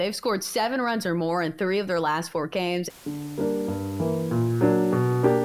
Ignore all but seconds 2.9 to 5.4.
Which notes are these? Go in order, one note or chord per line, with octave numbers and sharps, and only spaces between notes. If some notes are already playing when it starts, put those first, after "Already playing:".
D3
G3 A#3 D4 A#4
G2
E3 A#3
A#2
F#3 A#3 D4
B2
A#3 D4 G4